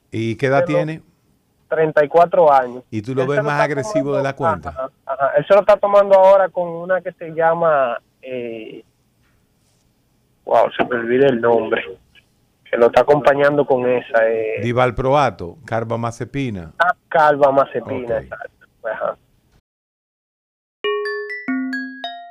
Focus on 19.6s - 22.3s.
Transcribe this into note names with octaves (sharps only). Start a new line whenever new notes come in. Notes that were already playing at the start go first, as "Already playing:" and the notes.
G#4
A6
B6
C4
G#6
F5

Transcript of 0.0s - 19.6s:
¿Y qué edad Pero- tiene? 34 años. ¿Y tú lo Él ves más agresivo de la cuenta? Ajá, ajá. Él se lo está tomando ahora con una que se llama... Eh, wow, se me olvida el nombre. Que lo está acompañando con esa. Eh, Divalproato, carbamazepina. ah, calva mazepina. Ok. exacto. Ajá.